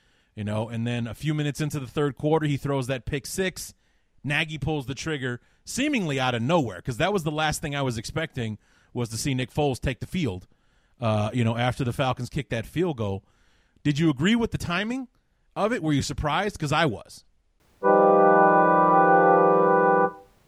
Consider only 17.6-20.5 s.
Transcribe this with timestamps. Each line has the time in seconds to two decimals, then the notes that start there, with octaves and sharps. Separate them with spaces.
17.84 D#3 F3 G3 G4 B4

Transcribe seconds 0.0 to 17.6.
You know, and then a few minutes into the third quarter, he throws that pick six. Nagy pulls the trigger, seemingly out of nowhere, because that was the last thing I was expecting was to see Nick Foles take the field. Uh, you know, after the Falcons kicked that field goal. Did you agree with the timing of it? Were you surprised? Because I was.